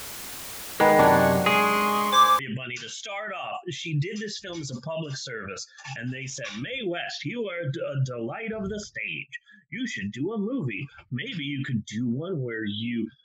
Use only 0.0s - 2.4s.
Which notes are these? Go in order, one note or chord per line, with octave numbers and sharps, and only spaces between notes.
D#3 G#3 B3 B4
F#2 C3 D4 F#5 G#5 C#6
G#3 G#4 C6 C#6
C5 G#5 D6